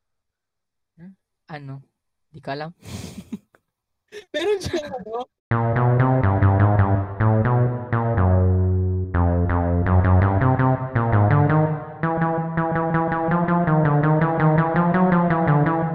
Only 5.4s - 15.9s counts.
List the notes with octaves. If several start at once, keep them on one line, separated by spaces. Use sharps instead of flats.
A#2
B2
C3
G2
G2
G#2
G2
A2
B2
A#2
F#2
F2
F2
F#2
F#2
G2
C3
C3
A#2
G#2
D3
D#3
E3
E3
E3
E3
E3
E3
F3
F3
D#3
D3
D#3
E3
D#3
E3
F3
F#3
F3
E3
D3
E3